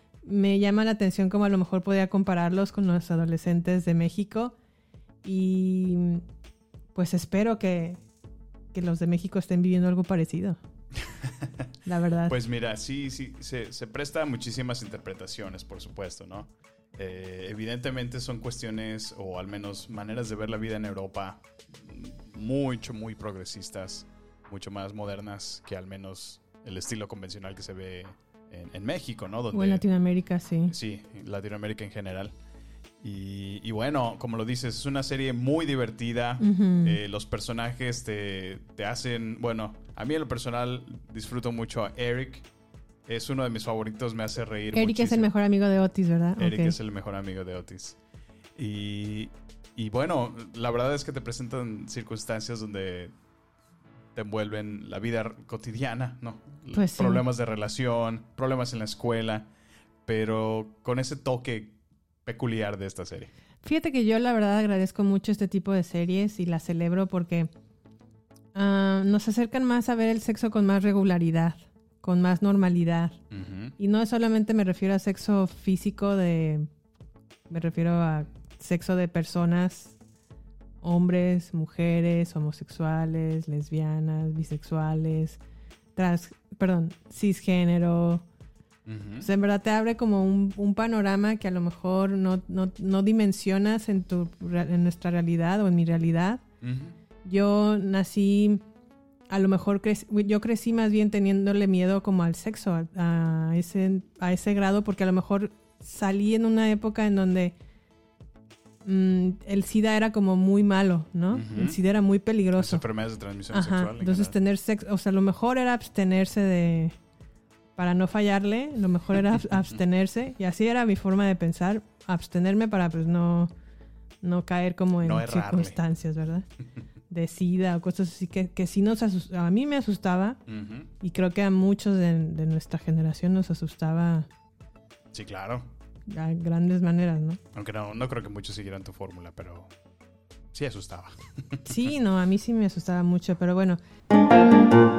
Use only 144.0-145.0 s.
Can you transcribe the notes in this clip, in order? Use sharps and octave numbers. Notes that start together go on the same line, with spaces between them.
G#3 D4
F3 A#3
G#3 D4
A#2